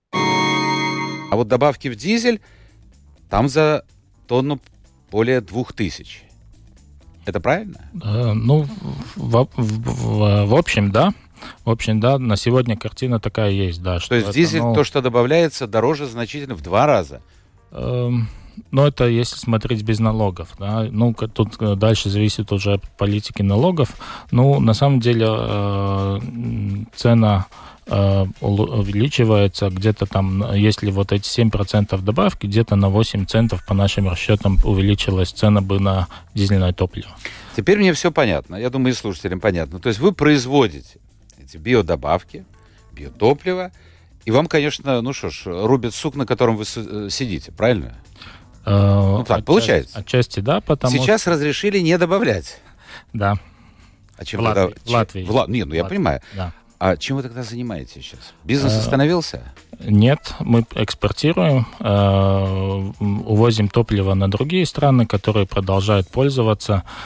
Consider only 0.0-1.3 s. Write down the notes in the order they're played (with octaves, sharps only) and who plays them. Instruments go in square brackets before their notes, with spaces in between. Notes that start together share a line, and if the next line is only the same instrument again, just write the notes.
[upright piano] A2 C#3 F#3 [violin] D#4 C7 [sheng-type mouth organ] C#6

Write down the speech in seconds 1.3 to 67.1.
А вот добавки в дизель, там за тонну более двух тысяч. Это правильно? Э, ну, в, в, в общем, да. В общем, да, на сегодня картина такая есть, да. То есть дизель, ну... то, что добавляется, дороже значительно в два раза? Эм, ну, это если смотреть без налогов. Да? Ну, тут э, дальше зависит уже от политики налогов. Ну, на самом деле, э, цена э, увеличивается где-то там, если вот эти 7% добавки, где-то на 8 центов по нашим расчетам увеличилась цена бы на дизельное топливо. Теперь мне все понятно. Я думаю, и слушателям понятно. То есть вы производите эти биодобавки, биотопливо, и вам, конечно, ну что ж, рубят сук, на котором вы сидите, правильно? Ну так, отчасти, получается. Отчасти, да, потому Сейчас что... разрешили не добавлять. Да. А чем в Латвии. Тогда... В Латвии. В Ла... Нет, ну я Латвии. понимаю. Да. А чем вы тогда занимаетесь сейчас? Бизнес э, остановился? Нет, мы экспортируем, э, увозим топливо на другие страны, которые продолжают пользоваться.